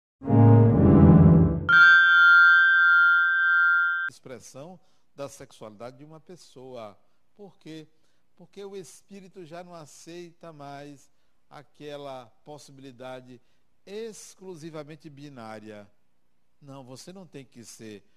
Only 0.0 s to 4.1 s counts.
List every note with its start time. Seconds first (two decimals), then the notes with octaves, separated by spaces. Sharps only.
0.24 A2 C#3 G#3 A#3
0.70 F1 C#2 F#2 D3 E3 G3
1.69 F6 G6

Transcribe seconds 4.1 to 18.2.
expressão da sexualidade de uma pessoa. Por quê? Porque o espírito já não aceita mais aquela possibilidade exclusivamente binária. Não, você não tem que ser